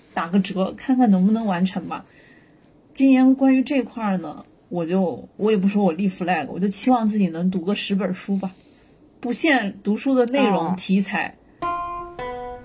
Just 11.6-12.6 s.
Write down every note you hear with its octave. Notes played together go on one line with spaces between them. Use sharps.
F4
B3